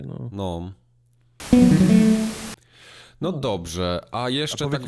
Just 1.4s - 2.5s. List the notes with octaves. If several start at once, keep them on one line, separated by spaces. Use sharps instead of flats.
B3
F#3
D#3
F#3
A3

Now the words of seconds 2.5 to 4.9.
No, no dobrze, a jeszcze a tak...